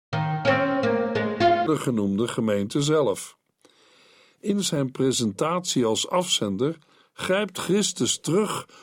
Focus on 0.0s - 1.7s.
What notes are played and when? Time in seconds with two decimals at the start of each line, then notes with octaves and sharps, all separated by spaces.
0.13 D#3
0.45 C4 C#4
0.83 A#3
1.15 G#3
1.40 F4